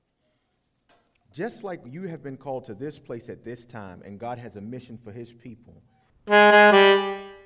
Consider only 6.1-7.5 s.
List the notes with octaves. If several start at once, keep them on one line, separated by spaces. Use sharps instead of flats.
G#3
G#3
G3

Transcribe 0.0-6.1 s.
Just like you have been called to this place at this time, and God has a mission for his people,